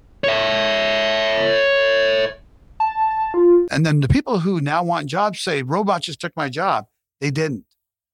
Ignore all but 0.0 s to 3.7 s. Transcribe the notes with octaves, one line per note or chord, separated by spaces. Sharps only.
C#5 E5
A5
A5
F4